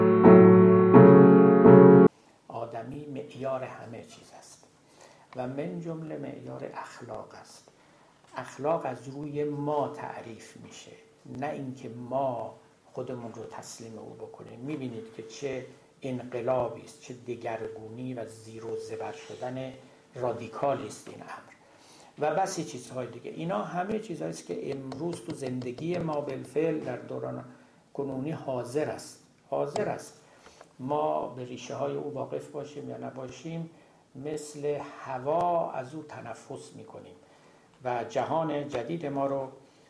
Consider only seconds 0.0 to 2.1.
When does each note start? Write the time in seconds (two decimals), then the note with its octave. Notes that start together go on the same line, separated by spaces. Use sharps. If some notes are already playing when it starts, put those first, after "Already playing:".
Already playing: A2 F#3 A3
0.24 A2 F#3 A3
0.94 C#3 F#3 A3
1.64 C#3 F#3 A3